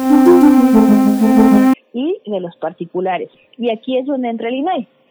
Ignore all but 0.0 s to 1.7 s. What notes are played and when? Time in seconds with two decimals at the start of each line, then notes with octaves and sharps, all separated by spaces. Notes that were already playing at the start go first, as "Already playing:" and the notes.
Already playing: C4
0.10 D4
0.26 F4
0.41 D4
0.57 B3
0.73 A3
0.88 G#3
1.04 G#3
1.19 A3 C4
1.35 A3
1.50 G#3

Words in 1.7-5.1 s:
y de los particulares. Y aquí es donde entra el INAI.